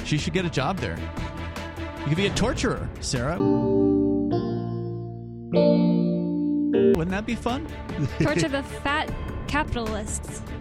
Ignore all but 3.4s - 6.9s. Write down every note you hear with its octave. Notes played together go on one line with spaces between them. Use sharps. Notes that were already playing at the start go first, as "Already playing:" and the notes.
Already playing: C2 A#2 G3 D4 G4
A#1 A#2 A#3 F4
F2 F3 A#3 D4
A#2 G3 A#3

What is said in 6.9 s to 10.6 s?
Wouldn't that be fun? Torture the fat capitalists.